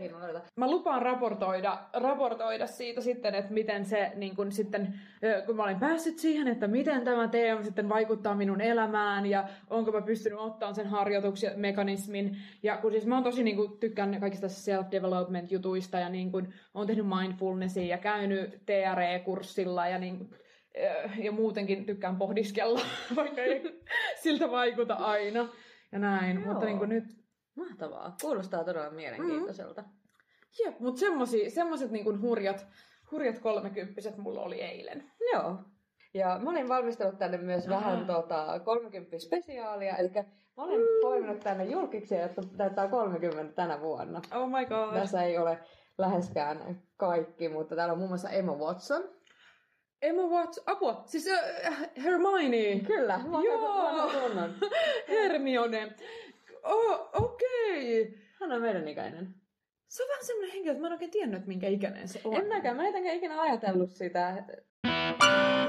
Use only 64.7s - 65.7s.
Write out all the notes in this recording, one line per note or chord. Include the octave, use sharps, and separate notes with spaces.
B3 E4
C4 D5 B5 D6 F6 F#6